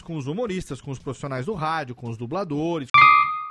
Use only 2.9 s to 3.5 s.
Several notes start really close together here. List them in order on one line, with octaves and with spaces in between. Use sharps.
D6 C7 D#6